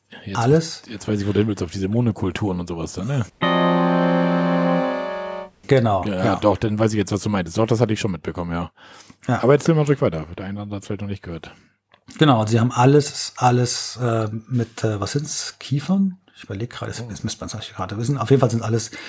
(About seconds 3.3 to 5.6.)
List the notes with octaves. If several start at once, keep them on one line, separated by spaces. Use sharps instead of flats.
F3 F#3 G#3 C4 D5 D#5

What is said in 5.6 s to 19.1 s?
Genau. Ja, ja, doch, dann weiß ich jetzt, was du meintest. Doch, das hatte ich schon mitbekommen, ja. Ja. Aber erzähl mal ruhig weiter. Der eine hat vielleicht noch nicht gehört. Genau, sie haben alles, alles äh, mit, äh, was sind's, Kiefern? Ich überlege gerade, das, das müsste man eigentlich gerade wissen. Auf jeden Fall sind alles